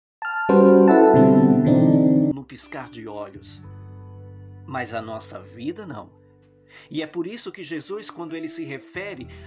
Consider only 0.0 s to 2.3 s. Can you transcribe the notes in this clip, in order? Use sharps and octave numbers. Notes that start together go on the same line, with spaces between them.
A5 F6
G3 C#4 F#4 B4 C5
E4 A4 E5 F#5 A5
B2 D3 G3 C4
D3 E3 C4 D4 D#4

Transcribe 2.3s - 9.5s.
num piscar de olhos. Mas a nossa vida não. E é por isso que Jesus, quando ele se refere